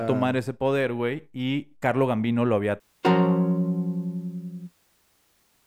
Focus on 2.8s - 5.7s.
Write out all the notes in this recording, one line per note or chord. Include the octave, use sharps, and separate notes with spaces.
F3 F#3 C#4 F#4 A#4 C5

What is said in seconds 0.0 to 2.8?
a tomar ese poder, güey? Y Carlo Gambino lo había